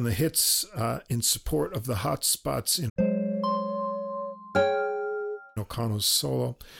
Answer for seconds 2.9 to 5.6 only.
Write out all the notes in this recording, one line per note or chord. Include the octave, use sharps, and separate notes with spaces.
F#3 G#3 C5 C#5
C6
G#4 C#5 G5 F6